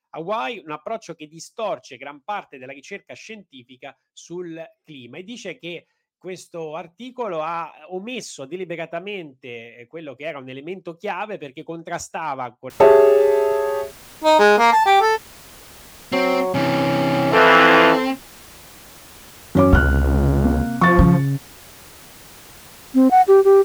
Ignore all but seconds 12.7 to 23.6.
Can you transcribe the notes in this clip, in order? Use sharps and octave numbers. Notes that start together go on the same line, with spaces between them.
G4 G#4 C#5 E5 A5
D#4
G#3
A#3
A5
G4
A4
F#3 C4
C3 E3 C#4
F2 E3 C4 A4
F#2 C#4 D6
C#2 C3 F6 F#6
A#3
F3 C#6 A6
C#3
C4
F#5
G4
G4